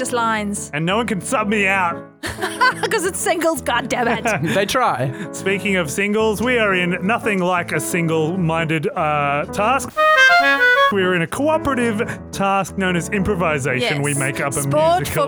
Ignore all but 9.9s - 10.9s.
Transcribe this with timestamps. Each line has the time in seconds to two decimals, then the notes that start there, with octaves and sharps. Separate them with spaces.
9.97 D#5
10.17 C5
10.29 F5
10.42 C#4
10.59 B4
10.76 C#5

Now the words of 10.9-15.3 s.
We are in a cooperative task known as improvisation. We make up a sport musical.